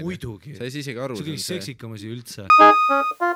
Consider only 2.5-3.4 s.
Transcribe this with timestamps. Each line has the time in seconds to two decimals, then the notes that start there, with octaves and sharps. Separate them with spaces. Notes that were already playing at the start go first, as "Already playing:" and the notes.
Already playing: D#6
2.59 D#4 G#4
2.90 C#4
3.21 F4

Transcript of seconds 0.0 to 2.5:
muidugi, sa ei saa isegi aru, see on kõige see see seksikam asi üldse.